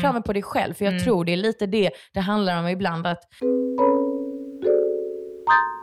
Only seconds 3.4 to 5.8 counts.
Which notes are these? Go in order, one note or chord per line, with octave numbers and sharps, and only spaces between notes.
C4 G#4 B4
C#4 A4 B4 C#5 A#5 B5
F#4 G#4 A4 C5 D5
A#5 C6 D#6 G6 A6